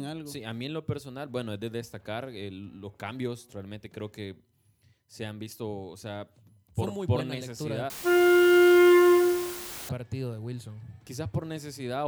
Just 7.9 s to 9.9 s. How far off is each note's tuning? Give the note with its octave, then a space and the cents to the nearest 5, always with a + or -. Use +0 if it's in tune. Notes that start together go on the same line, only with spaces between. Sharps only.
F4 +20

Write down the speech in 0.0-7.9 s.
ven algo. Sí, a mí en lo personal, bueno, es de destacar el- los cambios. Realmente creo que se han visto, o sea, por, Fue muy por buena lectura del necesidad.